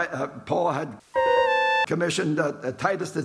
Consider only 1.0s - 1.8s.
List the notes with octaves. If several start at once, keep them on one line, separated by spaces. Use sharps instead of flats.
C5 A#5
B4
C5
A5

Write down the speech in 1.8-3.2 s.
commissioned uh, uh, Titus to